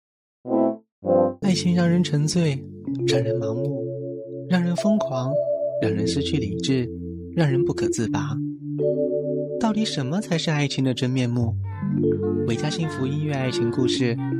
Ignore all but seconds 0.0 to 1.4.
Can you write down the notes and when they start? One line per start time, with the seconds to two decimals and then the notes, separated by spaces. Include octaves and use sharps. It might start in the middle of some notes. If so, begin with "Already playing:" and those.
0.46 B2 A3 C4 E4
1.05 G2 F3 C4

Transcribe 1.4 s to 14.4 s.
爱情让人沉醉，让人盲目，让人疯狂，让人失去理智，让人不可自拔。到底什么才是爱情的真面目？维嘉幸福音乐爱情故事，